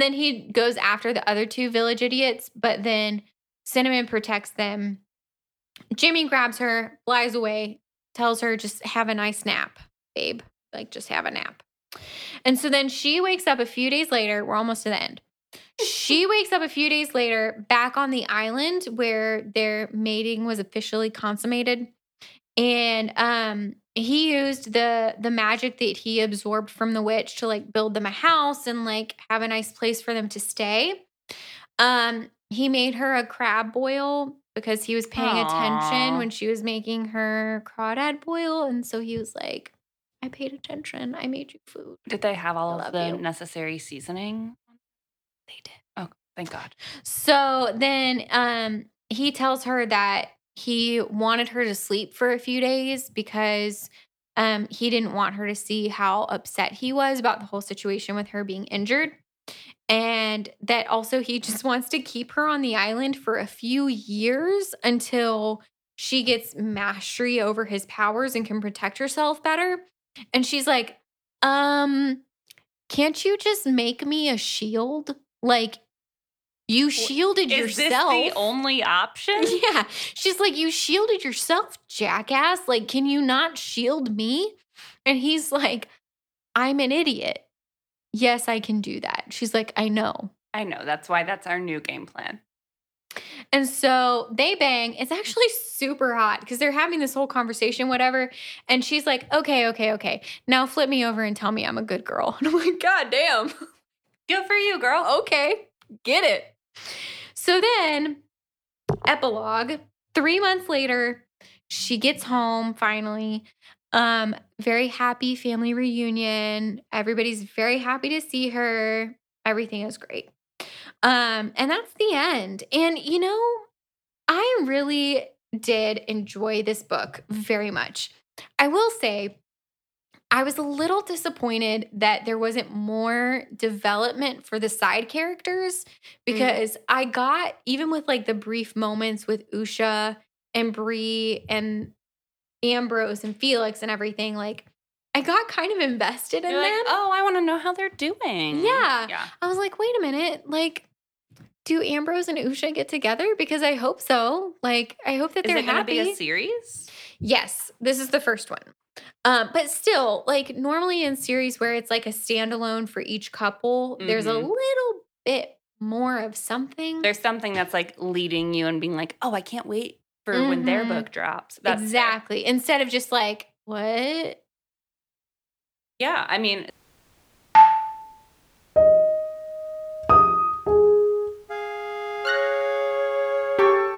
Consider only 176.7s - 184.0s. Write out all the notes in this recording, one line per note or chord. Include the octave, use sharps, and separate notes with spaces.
A5
D#5
D#6
G#4
G#4 F5
C#5 F6 F#6 A#6
G4 A4 G5 C#6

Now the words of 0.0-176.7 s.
then he goes after the other two village idiots, but then Cinnamon protects them. Jimmy grabs her, flies away, tells her, just have a nice nap, babe. Like, just have a nap. And so then she wakes up a few days later. We're almost to the end. She wakes up a few days later back on the island where their mating was officially consummated. And um he used the the magic that he absorbed from the witch to like build them a house and like have a nice place for them to stay. Um he made her a crab boil because he was paying attention when she was making her crawdad boil. And so he was like, I paid attention. I made you food. Did they have all love of the you. necessary seasoning? They did. Oh, thank God. So then um, he tells her that he wanted her to sleep for a few days because um, he didn't want her to see how upset he was about the whole situation with her being injured. And that also he just wants to keep her on the island for a few years until she gets mastery over his powers and can protect herself better. And she's like, um, can't you just make me a shield? Like, you shielded Is yourself. this the only option? Yeah. She's like, You shielded yourself, jackass. Like, can you not shield me? And he's like, I'm an idiot. Yes, I can do that. She's like, I know. I know. That's why that's our new game plan. And so they bang. It's actually super hot because they're having this whole conversation, whatever. And she's like, Okay, okay, okay. Now flip me over and tell me I'm a good girl. And I'm like, God damn. Good for you, girl. okay, get it. So then, epilogue three months later, she gets home finally. Um, very happy family reunion. Everybody's very happy to see her. Everything is great. Um, and that's the end. And you know, I really did enjoy this book very much. I will say, I was a little disappointed that there wasn't more development for the side characters because I got even with like the brief moments with Usha and Bree and Ambrose and Felix and everything, like I got kind of invested in You're them. like, oh, I want to know how they're doing. Yeah. Yeah. I was like, wait a minute, like. Do Ambrose and Usha get together? Because I hope so. Like, I hope that Is they're it going to happy. be a series? Yes, this is the first one. Um, but still, like normally in series where it's like a standalone for each couple, there's a Mhm. little bit more of something. There's something that's like leading you and being like, oh, I can't wait for when their Mhm. book drops. That's fair. exactly. Instead of just like, what? Yeah. I mean,